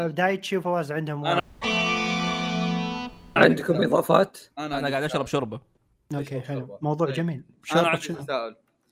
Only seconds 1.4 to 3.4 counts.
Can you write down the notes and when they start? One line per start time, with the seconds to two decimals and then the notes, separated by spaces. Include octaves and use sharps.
1.64 F3 A3 B3 D6